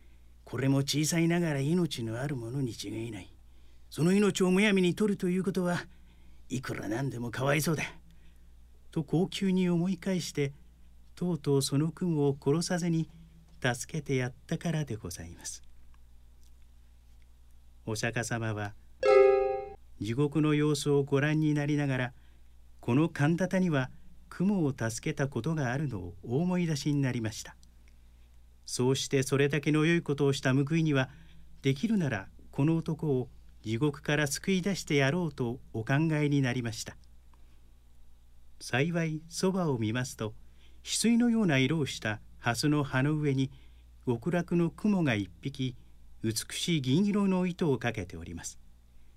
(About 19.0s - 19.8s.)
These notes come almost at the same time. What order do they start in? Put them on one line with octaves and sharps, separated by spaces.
C5 G#4 G5 G4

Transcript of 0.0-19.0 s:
これも小さいながら命のあるものに違いない。その命をむやみに取るということはいくらなんでもかわいそうだ。と高級に思い返してとうとうその雲を殺さずに助けてやったからでございます。お釈迦様は